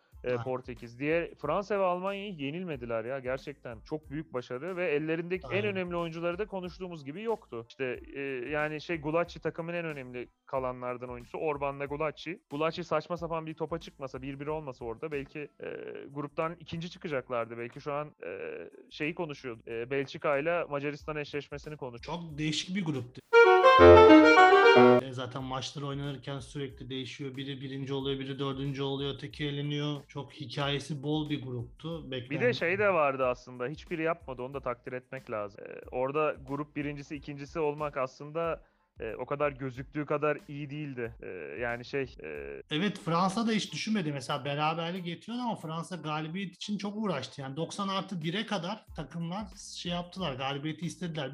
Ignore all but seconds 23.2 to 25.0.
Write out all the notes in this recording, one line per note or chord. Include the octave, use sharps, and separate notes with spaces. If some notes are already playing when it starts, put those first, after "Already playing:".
A#4
F#4
C5
F2
A4
D#4
A#4
F#4
G4
A#4
B2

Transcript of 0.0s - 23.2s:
E. Portekiz. Diğer Fransa ve Almanya'yı yenilmediler ya gerçekten. Çok büyük başarı ve ellerindeki en Aynen. önemli oyuncuları da konuştuğumuz gibi yoktu. İşte e, yani şey Gulacsi takımın en önemli kalanlardan oyuncusu Orban'la Gulacsi. Gulacsi saçma sapan bir topa çıkmasa, 1-1 olmasa orada belki e, gruptan ikinci çıkacaklardı. Belki şu an e, şeyi konuşuyordu. E, Belçika ile Macaristan eşleşmesini konuşuyor. Çok değişik bir gruptu.